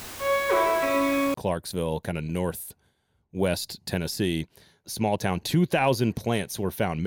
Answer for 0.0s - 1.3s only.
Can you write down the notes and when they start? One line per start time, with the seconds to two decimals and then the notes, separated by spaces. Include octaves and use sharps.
0.22 C#5
0.52 E4
0.83 C#4